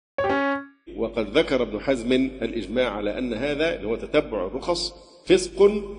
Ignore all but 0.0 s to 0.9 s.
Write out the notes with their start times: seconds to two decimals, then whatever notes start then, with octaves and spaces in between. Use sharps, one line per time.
0.18 C#5
0.24 G4
0.29 C#4